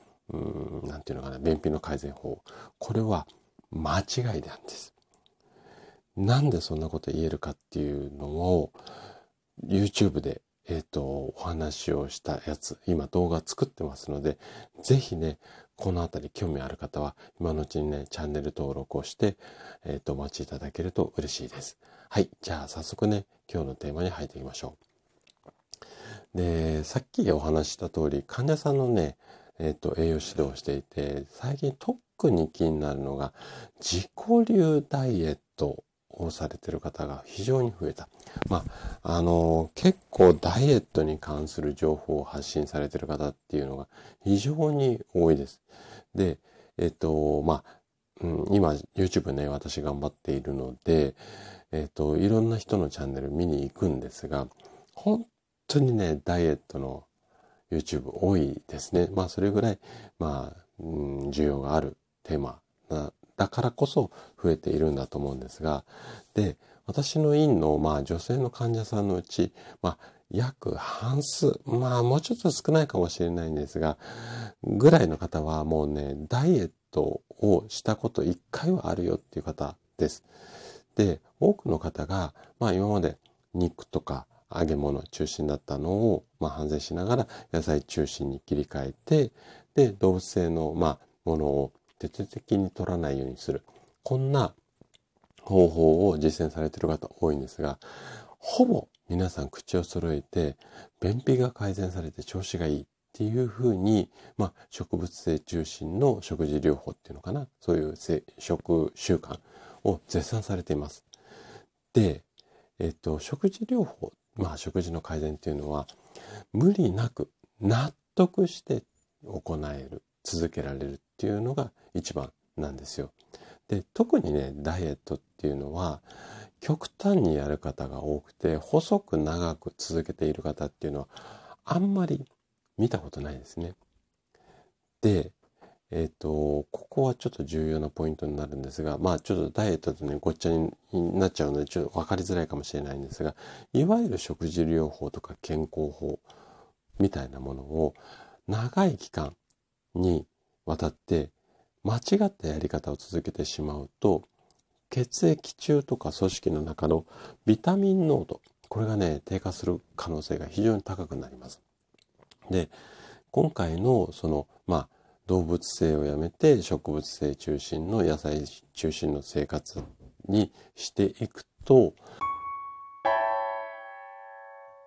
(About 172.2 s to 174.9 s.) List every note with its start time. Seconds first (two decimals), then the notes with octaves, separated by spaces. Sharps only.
172.21 C#6
173.05 C#5 E5 G5 A5 B5